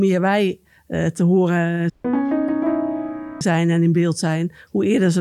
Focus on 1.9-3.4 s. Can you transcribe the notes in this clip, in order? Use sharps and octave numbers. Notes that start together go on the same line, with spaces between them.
B3
C#4
D#4
D#4
E4
D#4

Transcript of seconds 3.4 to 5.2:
zijn en in beeld zijn, hoe eerder ze